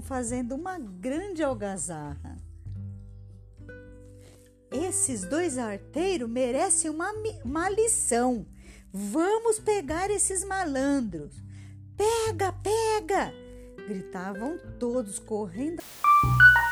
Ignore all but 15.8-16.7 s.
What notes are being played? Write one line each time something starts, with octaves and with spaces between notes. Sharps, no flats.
D6
B1
F#6
A#5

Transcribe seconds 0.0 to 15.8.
fazendo uma grande algazarra. Esses dois arteiros merecem uma, uma lição. Vamos pegar esses malandros. Pega, pega! Gritavam todos, correndo